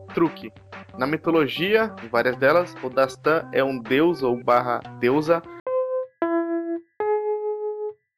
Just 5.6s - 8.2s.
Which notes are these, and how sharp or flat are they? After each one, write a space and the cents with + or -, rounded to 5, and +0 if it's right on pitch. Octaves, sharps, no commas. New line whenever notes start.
C5 -30
E4 +30
G#4 +30